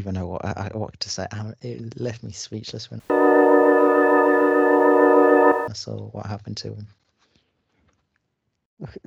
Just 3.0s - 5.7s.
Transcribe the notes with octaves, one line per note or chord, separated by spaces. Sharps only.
D4 F#4 A#4 B4 D#5 A5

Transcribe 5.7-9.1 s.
I saw what happened to him. Look,